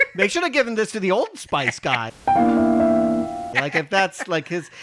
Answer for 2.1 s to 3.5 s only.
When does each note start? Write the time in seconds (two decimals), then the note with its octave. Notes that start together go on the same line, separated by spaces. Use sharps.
2.27 G5
2.35 E2 E3 A#3 D4 F5
2.57 E5
2.80 E5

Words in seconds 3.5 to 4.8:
Like, if that's like his.